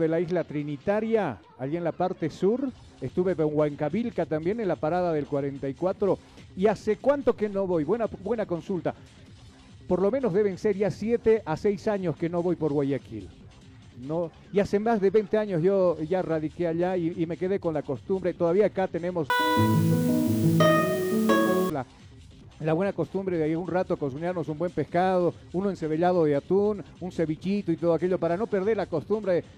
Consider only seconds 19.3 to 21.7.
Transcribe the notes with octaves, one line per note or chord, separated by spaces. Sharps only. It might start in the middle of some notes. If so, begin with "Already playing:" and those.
Already playing: B4
D#4
A2
E3
B3
D#4
A2
E3
E4 D#5
F#3
F#3
A3
E4 C#5
F#3